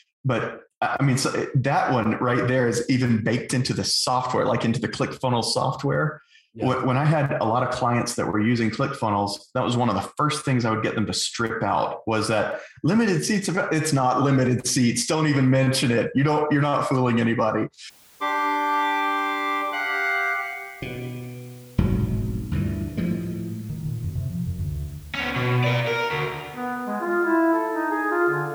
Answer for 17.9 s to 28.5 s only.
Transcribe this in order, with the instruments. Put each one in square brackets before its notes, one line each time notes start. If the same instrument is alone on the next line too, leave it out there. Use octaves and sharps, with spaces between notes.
[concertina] D4 G4 C6 D6
G4 F5 F#5 F#6
[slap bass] B2
F1 B1 G#2 F#3
D2 G2 A#2 E3
A2 F3 G#3
[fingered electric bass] D#3
A#2
F#2
C3
F3
F#2
D2
[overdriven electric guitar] B3 C#4
B2
A#4 D5
A#4
D2
[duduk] B3
G#3
F4
E4
A4
D#4
G#4
F4
D3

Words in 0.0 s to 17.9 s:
But I mean, so that one right there is even baked into the software, like into the ClickFunnels software. Yeah. When I had a lot of clients that were using ClickFunnels, that was one of the first things I would get them to strip out was that limited seats. It's not limited seats. Don't even mention it. You don't. You're not fooling anybody.